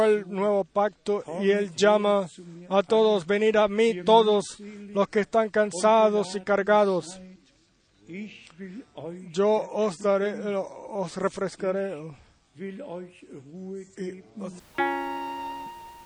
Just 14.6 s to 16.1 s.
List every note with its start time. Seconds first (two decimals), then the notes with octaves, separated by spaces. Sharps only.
14.78 C#4 F4 G#5 A#5